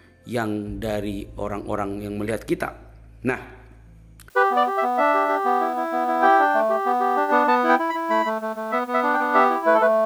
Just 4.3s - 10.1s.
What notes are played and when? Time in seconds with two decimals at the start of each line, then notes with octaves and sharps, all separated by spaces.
4.36 G4 B4
4.51 B3
4.56 D5
4.67 G4
4.77 E5
4.83 B3
4.98 D4 E5
5.14 G4
5.29 G4
5.45 B3
5.60 E4
5.76 E4
5.92 B3
6.08 E4
6.22 G4 G5
6.39 D4
6.54 A3
6.69 G4
6.86 B3
7.00 G4
7.16 D4
7.31 B3
7.47 B3 A5
7.64 E4
7.69 G5
7.79 E4
7.90 B5
7.94 E4
8.10 A3 B5
8.25 A3
8.42 A3
8.56 A3
8.72 B3 E5
8.87 B3
8.94 E5
9.03 D4
9.14 G5
9.19 B3
9.34 G4 E5
9.50 E4
9.66 A3 B4
9.74 A4
9.81 A3 B4